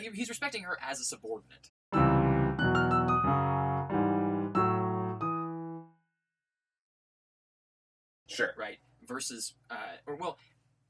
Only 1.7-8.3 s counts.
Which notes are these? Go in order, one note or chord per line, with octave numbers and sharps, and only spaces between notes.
C#2 C3 E3 G3 E6
E2 B2 F#3 F#6
F6
E6
D#6
F#2 C#3 F#3
G#2 E3 G3
A2 F#3 E6
E3 D#6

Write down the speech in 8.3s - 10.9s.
Sure. Right. Versus, uh, or well,